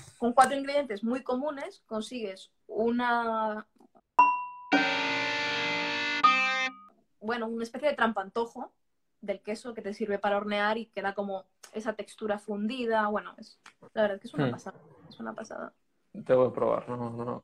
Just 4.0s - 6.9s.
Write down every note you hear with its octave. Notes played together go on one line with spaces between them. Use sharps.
B5
C#4 D4 A#4 C#5
C4 D#6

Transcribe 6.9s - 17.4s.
bueno, una especie de trampantojo del queso que te sirve para hornear y queda como esa textura fundida. Bueno, es, la verdad es que es una hmm. pasada, es una pasada. Tengo que probar, no, no, no.